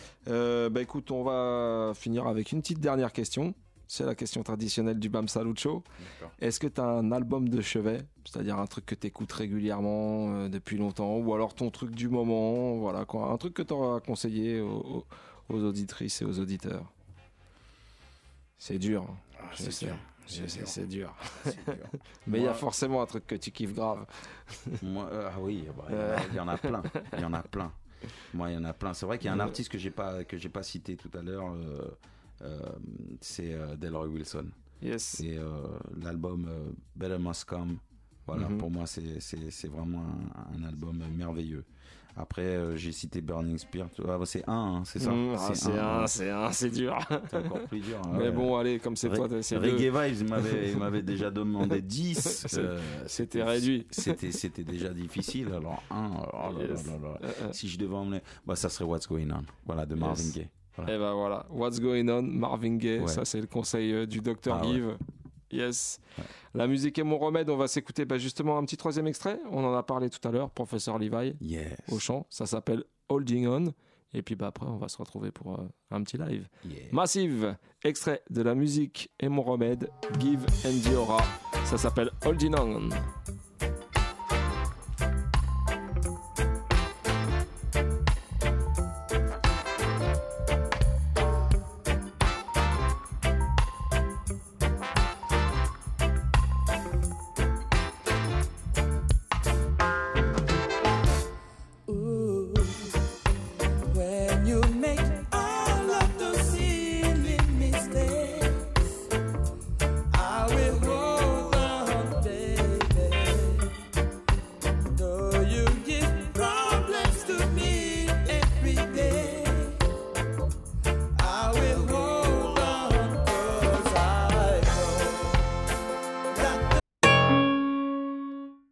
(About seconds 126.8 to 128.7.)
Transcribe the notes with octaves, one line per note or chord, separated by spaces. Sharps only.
F1 C#5 D7
C#4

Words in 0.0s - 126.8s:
Euh, bah écoute, on va finir avec une petite dernière question. C'est la question traditionnelle du Bam Salucho. Est-ce que tu as un album de chevet? C'est-à-dire un truc que tu écoutes régulièrement euh, depuis longtemps Ou alors ton truc du moment Voilà quoi. Un truc que tu auras conseillé aux, aux- auditrices et aux auditeurs C'est dur. hein. Ah, c'est dur. C'est dur. Mais il y a forcément un truc que tu kiffes grave. Moi, euh, ah oui, bah, il y en a- il y, en a plein. Il y en a plein. Moi, il y en a plein. C'est vrai qu'il y a un Ouais. artiste que j'ai pas que j'ai pas cité tout à l'heure. euh, euh, c'est euh, Delroy Wilson. Yes. C'est euh, l'album euh, Better Must Come. Voilà, Mhm. pour moi, c'est vraiment un, un album merveilleux. Après, euh, j'ai cité Burning Spear. Ah, c'est un, hein, c'est ça. Mmh, c'est un, hein. c'est un, c'est dur. C'est encore plus dur. hein, Mais ouais. bon, allez, comme c'est toi, c'est Reggae. Vibes, m'avait, déjà demandé 10. C'est- euh, c'était réduit. C'était, c'était déjà difficile. Alors, un, oh là Yes. là là là. Euh. Si je devais emmener, bah, ça serait What's Going On. Voilà, de Marvin Yes. Gaye. Et ben voilà, What's Going On, Marvin Gaye, Ouais. ça c'est le conseil du docteur Ah ouais. Yes. La musique est mon remède, on va s'écouter bah, justement un petit troisième extrait. On en a parlé tout à l'heure, professeur Levi Yes. au chant. Ça s'appelle Holding On. Et puis bah, après, on va se retrouver pour euh, un petit live. Yeah. Massive, extrait de la musique est mon remède, Give and Diora. Ça s'appelle Holding On.